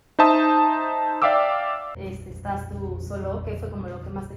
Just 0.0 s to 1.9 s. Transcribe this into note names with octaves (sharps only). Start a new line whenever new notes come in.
D#4 C5 E5 A5 D#6
D5 E5 F5 G5 D6 E6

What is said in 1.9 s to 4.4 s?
este, estás tú solo, ¿qué fue como lo que más te